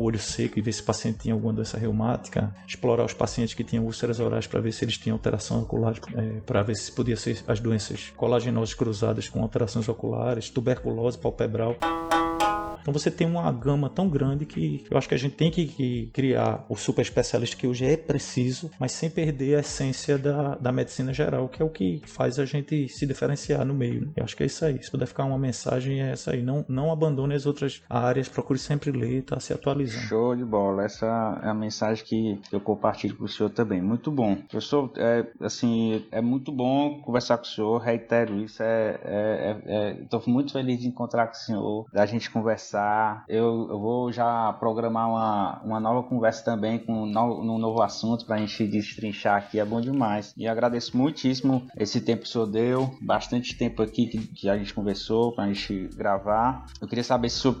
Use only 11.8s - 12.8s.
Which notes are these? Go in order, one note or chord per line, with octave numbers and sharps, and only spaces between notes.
E3
E3
G#3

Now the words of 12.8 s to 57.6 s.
Então você tem uma gama tão grande que eu acho que a gente tem que, que criar o super especialista que hoje é preciso, mas sem perder a essência da, da medicina geral, que é o que faz a gente se diferenciar no meio. Né? Eu acho que é isso aí. Se puder ficar uma mensagem, é essa aí. Não, não abandone as outras áreas, procure sempre ler, tá se atualizando. Show de bola. Essa é a mensagem que eu compartilho com o senhor também. Muito bom. Professor, é, assim, é muito bom conversar com o senhor, reitero isso. É, é, Estou é, é muito feliz de encontrar com o senhor, da gente conversar. Eu, eu vou já programar uma, uma nova conversa também com um no, novo assunto para a gente destrinchar aqui. É bom demais. E agradeço muitíssimo esse tempo que o senhor deu, bastante tempo aqui que, que a gente conversou para a gente gravar. Eu queria saber se